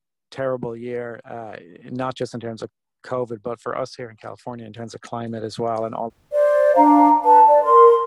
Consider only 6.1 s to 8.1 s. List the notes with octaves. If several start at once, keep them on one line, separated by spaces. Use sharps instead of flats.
C5 D5
D4 F5 A#5
B4 A5
D5
A#4 C6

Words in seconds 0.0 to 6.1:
terrible year uh, not just in terms of COVID, but for us here in California, in terms of climate as well, and all